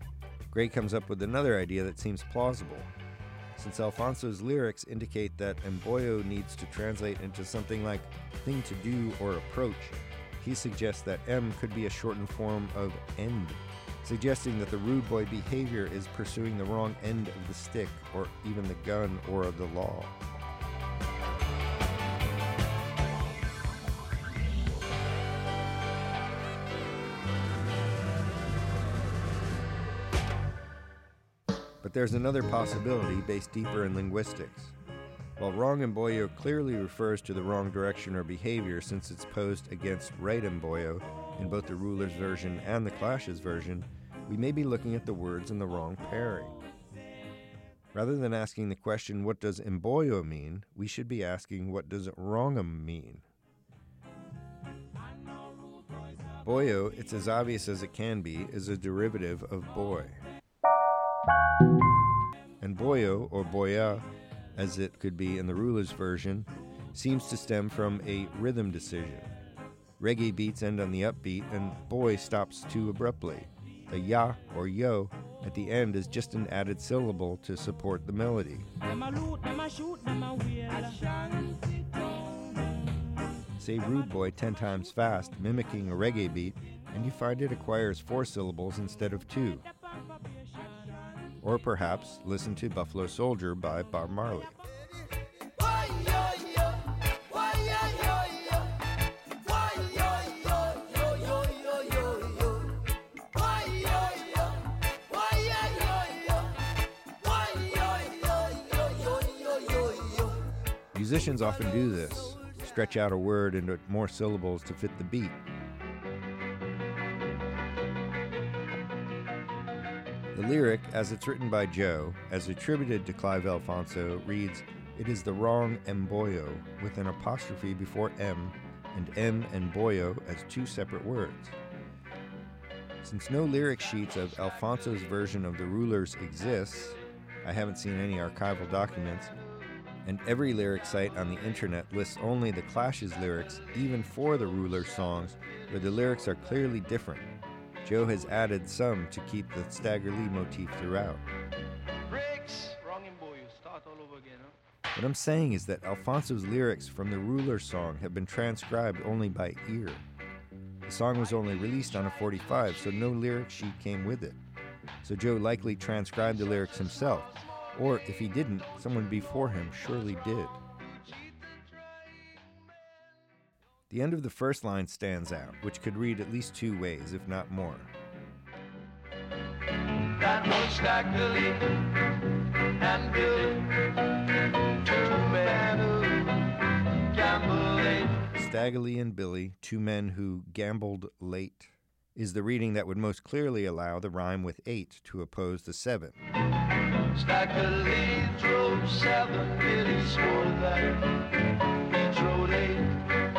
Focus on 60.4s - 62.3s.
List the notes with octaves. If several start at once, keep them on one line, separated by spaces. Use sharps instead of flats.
D5 E5 F#5 A#5 D6
D#2 F5 G#5 C#6 F#6 G6
B2 D#3 E3 B3 F#4
C#2 A2 C6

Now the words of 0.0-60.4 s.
Gray comes up with another idea that seems plausible. Since Alfonso's lyrics indicate that Emboyo needs to translate into something like thing to do or approach, he suggests that M could be a shortened form of end, suggesting that the rude boy behavior is pursuing the wrong end of the stick, or even the gun, or of the law. But there's another possibility based deeper in linguistics. While wrong emboyo clearly refers to the wrong direction or behavior since it's posed against right emboyo in both the ruler's version and the clash's version, we may be looking at the words in the wrong pairing. Rather than asking the question, what does emboyo mean, we should be asking, what does wrongum mean? Boyo, it's as obvious as it can be, is a derivative of boy.